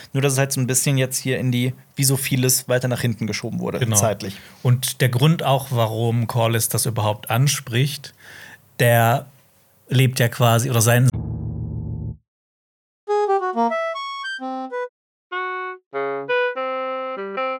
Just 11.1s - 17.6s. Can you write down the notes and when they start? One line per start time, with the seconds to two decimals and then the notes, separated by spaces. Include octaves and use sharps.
11.13 A#1 D#2 A2
13.09 G#4
13.28 G4
13.40 F#4
13.55 A#3
13.71 E5
13.95 C#6
14.24 G6
14.41 C4
14.72 B4
15.32 F#4
15.94 C#3
16.29 B4
16.56 C4
17.17 G3
17.37 C4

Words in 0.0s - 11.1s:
Nur, dass es halt so ein bisschen jetzt hier in die, wie so vieles, weiter nach hinten geschoben wurde, Genau. zeitlich. Und der Grund auch, warum Corlys das überhaupt anspricht, der lebt ja quasi, oder sein, Ja.